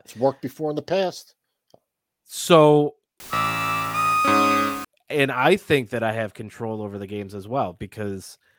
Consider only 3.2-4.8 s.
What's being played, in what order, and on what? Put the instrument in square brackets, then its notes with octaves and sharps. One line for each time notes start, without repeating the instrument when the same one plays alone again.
[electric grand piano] A1 [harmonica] D6 E6
[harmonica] D#6
[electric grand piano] G#2 C#4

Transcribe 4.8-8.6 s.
and I think that I have control over the games as well because,